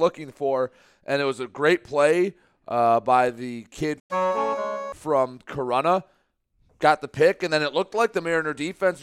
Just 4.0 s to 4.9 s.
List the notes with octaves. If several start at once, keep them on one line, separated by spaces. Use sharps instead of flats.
F#3 C#5
A3 C#4
G#3